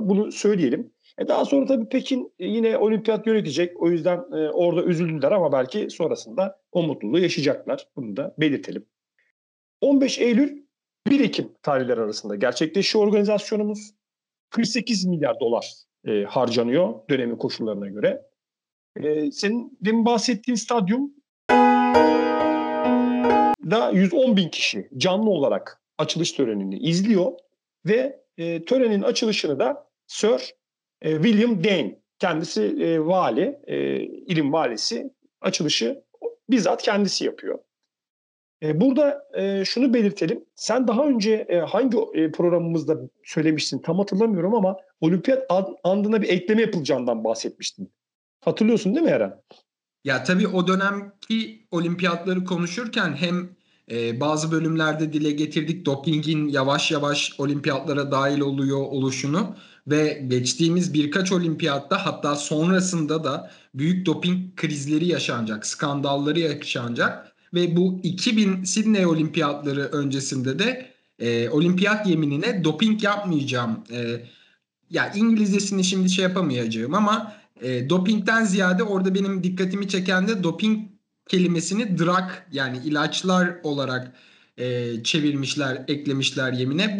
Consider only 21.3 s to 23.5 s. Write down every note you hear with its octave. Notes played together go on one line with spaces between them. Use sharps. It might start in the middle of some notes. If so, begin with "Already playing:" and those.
B3 G#4 B4
D#4 A#4
D#4
B3
A#4
D#4 G#4